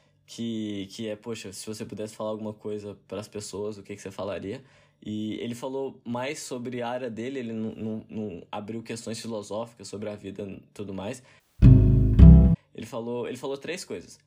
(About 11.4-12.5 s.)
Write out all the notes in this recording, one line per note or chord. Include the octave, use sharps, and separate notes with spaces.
G#1 C3
C2 E3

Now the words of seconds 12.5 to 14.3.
Ele falou, ele falou três coisas.